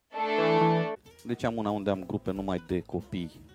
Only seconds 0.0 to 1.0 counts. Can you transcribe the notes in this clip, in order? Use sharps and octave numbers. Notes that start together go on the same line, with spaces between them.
A3 D4 A4
E3
E3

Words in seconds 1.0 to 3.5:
Deci am una unde am grupe numai de copii,